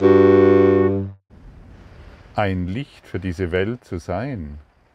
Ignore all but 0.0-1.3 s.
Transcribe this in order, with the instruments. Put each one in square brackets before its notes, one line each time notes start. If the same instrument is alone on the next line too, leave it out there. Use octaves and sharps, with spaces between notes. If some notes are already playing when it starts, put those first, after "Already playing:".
[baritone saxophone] G2 [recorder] F#4